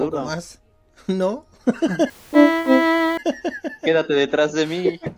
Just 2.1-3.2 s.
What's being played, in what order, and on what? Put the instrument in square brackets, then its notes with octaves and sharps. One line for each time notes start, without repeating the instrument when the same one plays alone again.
[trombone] D4 [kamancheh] E4
[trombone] C4 [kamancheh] E4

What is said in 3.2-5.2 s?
Quédate detrás de mí,